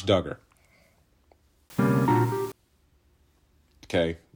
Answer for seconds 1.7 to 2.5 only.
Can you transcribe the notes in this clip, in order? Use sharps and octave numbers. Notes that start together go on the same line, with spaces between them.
D2 C3 G3 A#3 C#4
A#2 D4 F4 F#4 A#5
G4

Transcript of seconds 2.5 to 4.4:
Okay,